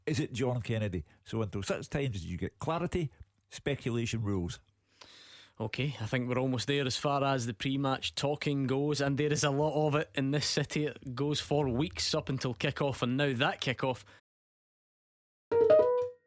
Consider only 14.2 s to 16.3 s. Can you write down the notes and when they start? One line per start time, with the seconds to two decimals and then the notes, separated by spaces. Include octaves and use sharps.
15.51 A#4
15.61 A4
15.70 D#5
15.79 B4